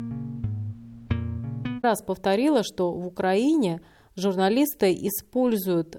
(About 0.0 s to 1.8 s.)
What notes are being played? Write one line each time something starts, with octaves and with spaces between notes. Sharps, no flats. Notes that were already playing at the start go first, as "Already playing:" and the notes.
Already playing: A#2 A#3
C#3
G#2
F2 A#2 A#3
C#3
B3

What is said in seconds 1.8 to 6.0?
раз повторила, что в Украине журналисты используют